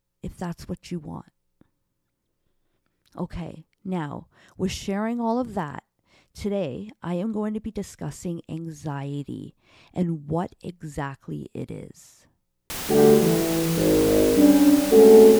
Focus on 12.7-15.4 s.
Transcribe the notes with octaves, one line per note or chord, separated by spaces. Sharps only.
D3 G3 A3 F#4 G4
E3
G#1
G3 C#4 D4
G#3 A3 C4 C#4 F#4 A4